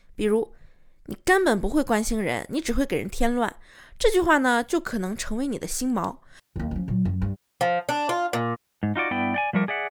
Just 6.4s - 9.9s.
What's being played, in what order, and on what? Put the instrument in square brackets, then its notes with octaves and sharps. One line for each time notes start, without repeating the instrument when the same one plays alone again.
[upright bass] D#2 A#3
F3 C#4
A#2 F#3
F#2
G2
[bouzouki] F3
D4
F4
A#2
[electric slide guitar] G#2
D#4 F4 F#4 D5
G2 B3 E4 D5 G5
D5 G5 G#5
F3 G3 A3 A#4 D5
G#4 D5 E5 F#5